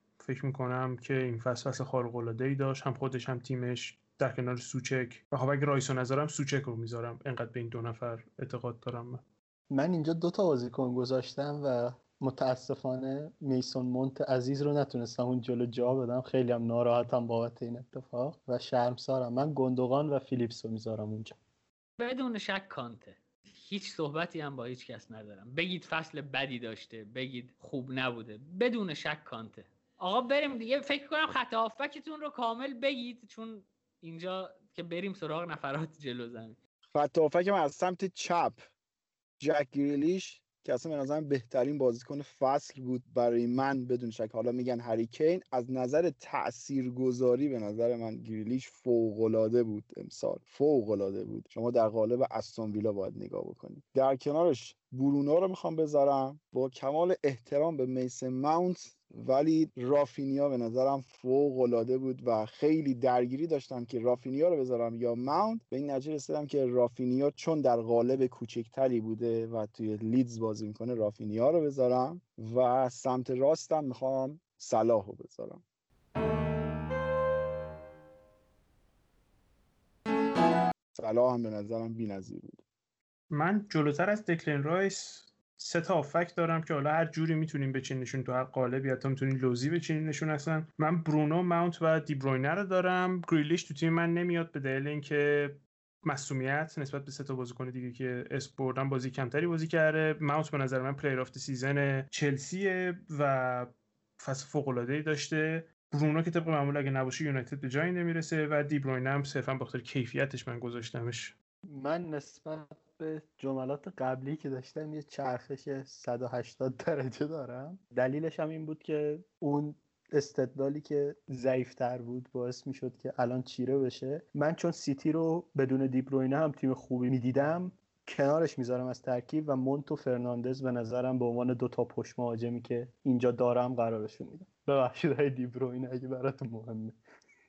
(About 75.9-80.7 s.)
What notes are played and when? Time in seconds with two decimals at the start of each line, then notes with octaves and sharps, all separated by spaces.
76.15 D#2 A3
76.89 C5
80.06 A3 C#4
80.35 F3 B3 E4 E5 G#5
80.51 F#5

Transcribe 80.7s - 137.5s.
صلاح هم به نظرم بی‌نظیر بود. من جلوتر از دکلن رایس سه تا هافبک دارم که حالا هر جوری می‌تونیم بچینشون تو هر قالبی حتی می‌تونیم لوزی بچینینشون اصلا. من برونو ماونت و دیبروینه رو دارم. گریلیش تو تیم من نمیاد به دلیل اینکه مسئولیت نسبت به سه تا بازیکن دیگه که بردن بازی کمتری بازی کرده. ماونت به نظر من player of season چلسیه و فصل فوق العاده داشته. برونو که طبق معمول اگه نباشه یونایتد به جایی نمی‌رسه و دیبروینه هم صرفا بخاطر کیفیتش من گذاشتمش. من نسبت به جملات قبلی که داشتم یه چرخش 180 درجه دارم. دلیلش هم این بود که اون استدلالی که ضعیفتر بود باعث می‌شد که الان چیره بشه. من چون سیتی رو بدون دیبروینه هم تیم خوبی می‌دیدم کنارش می‌ذارم از ترکیب و مونتو فرناندز به نظرم به عنوان دو تا پشت مهاجمی که اینجا دارم قرارشون میدم. ببخشید های دیبروینه اگه براتون مهمه.